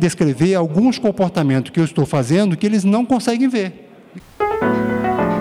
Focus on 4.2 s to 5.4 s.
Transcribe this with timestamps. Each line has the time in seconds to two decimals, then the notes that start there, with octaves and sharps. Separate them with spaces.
4.40 G#4
4.51 A4
4.61 A2 F#3 B3 B4
4.90 B4
5.04 F#4
5.18 A2 F3 G#3 D4